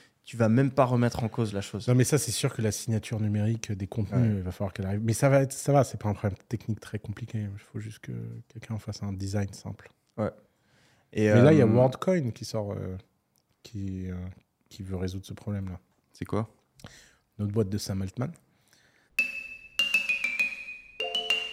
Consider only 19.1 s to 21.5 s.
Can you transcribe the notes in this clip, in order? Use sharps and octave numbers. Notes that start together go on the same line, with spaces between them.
E7
F7
E7
D#7
D7
D#7
A4 C5 F5 F7
F#7
F7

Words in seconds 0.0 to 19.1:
tu vas même pas remettre en cause la chose. Non, mais ça, c'est sûr que la signature numérique des contenus, Ouais. il va falloir qu'elle arrive. Mais ça va, être, ça va, c'est pas un problème technique très compliqué. Il faut juste que quelqu'un fasse un design simple. Et, Mais là, il y a euh, WorldCoin qui sort, euh, qui, euh, qui veut résoudre ce problème-là. C'est quoi? Notre boîte de Sam Altman,